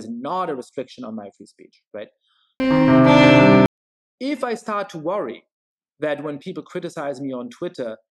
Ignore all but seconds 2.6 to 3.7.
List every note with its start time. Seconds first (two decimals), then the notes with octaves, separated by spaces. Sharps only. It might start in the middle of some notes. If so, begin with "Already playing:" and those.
Already playing: C4
2.70 D#3
2.88 C3
3.05 D#3 D4
3.23 C3
3.40 G3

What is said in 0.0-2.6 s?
is not a restriction on my free speech right?